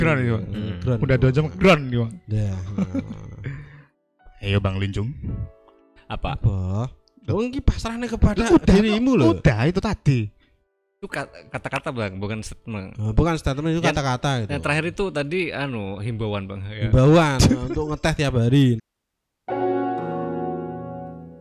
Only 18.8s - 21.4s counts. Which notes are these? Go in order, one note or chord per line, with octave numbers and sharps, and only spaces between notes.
A#2 C#4 F#4 F#5
E2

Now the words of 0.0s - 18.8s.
Ngegron iki, Bang. Ngegron. Udah dua jam keren nih Bang. Dah. Ayo Bang Linjung. Apa? Apa? Oh, ini pasrahnya kepada Udah, dirimu loh. Udah itu tadi. Itu kat- kata-kata Bang, bukan statement. Oh, bukan statement itu kata-kata gitu. Yang terakhir itu tadi anu himbauan Bang ya. Himbauan nah, untuk ngeteh tiap hari.